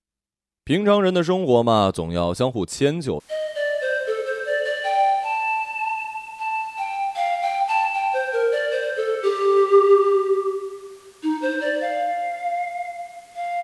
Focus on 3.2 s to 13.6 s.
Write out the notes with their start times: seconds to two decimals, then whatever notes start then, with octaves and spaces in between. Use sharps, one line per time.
3.30 D#5
3.55 D5
3.81 C5
4.07 A4
4.26 C5
4.45 D5
4.65 D5
4.84 G5
5.23 A5
6.39 A5
6.78 G5
7.16 F5
7.42 G5
7.68 A5
7.94 G5
8.13 C5
8.33 A#4
8.52 D5
8.71 C5
8.97 A4
9.23 G4
11.23 D#4
11.42 C5
11.61 D5
11.81 F5
13.35 F5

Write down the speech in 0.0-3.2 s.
平常人的生活嘛，总要相互迁就。